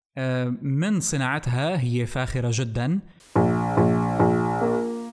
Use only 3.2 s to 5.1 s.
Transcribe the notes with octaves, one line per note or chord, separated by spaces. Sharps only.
A#1
A#1
A#1
A#3